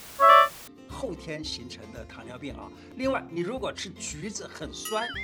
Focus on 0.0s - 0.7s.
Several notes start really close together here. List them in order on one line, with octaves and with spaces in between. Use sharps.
C#5 E5 D5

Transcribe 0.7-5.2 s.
后天形成的糖尿病啊。另外，你如果吃橘子很酸，